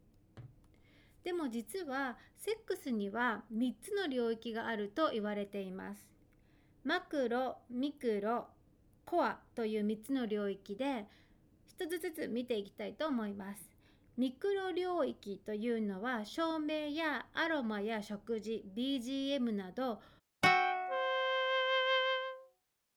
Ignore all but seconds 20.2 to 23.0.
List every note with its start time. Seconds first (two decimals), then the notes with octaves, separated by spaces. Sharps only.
20.43 F#4 E5 G5
20.90 C5